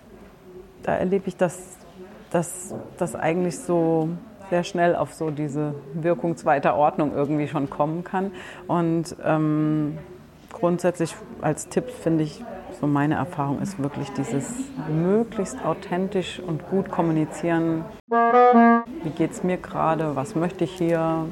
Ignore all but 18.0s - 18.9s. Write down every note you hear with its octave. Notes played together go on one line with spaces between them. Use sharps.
A#3
B3
A#3